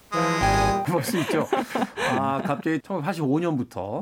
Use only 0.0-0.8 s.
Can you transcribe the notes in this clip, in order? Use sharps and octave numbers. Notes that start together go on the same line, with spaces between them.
E3 F3 G#3 D#6
G#1 E2 A#2 G3 G5 G#5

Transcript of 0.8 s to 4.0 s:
볼수 있죠. 아, 갑자기 1985년부터